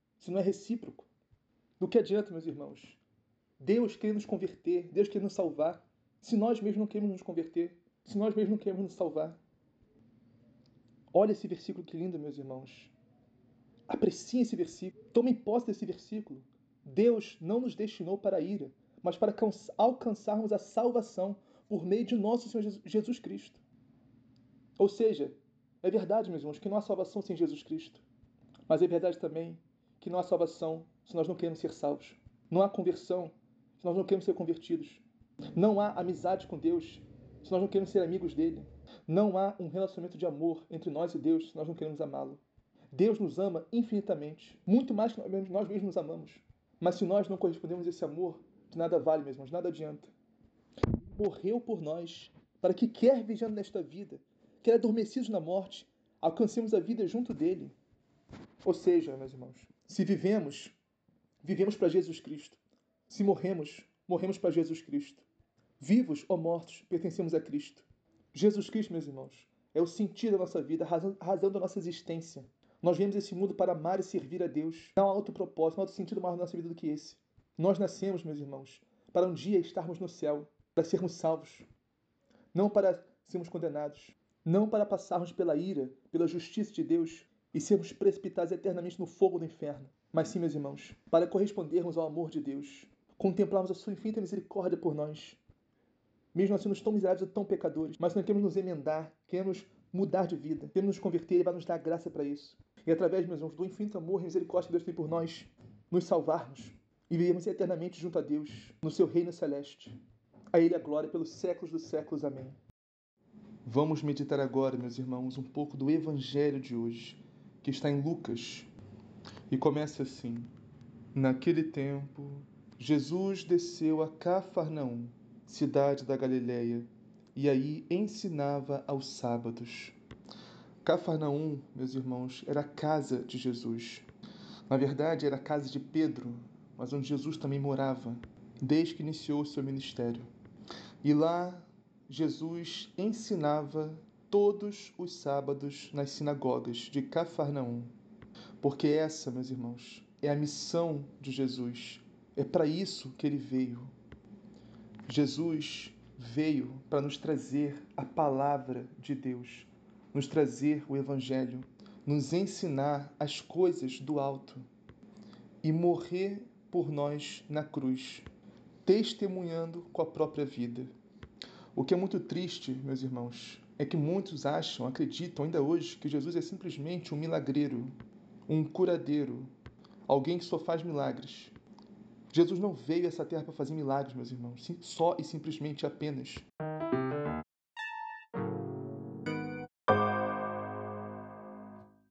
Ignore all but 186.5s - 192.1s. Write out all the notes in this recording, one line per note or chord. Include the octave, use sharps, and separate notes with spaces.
D#3
E4
C3
D3
D#2
A5 A#5
A2 C#3 F#3 A#3
G#1 D#3 B3 F#5 D7
G#1 G#3 C5 F#5 D6 G6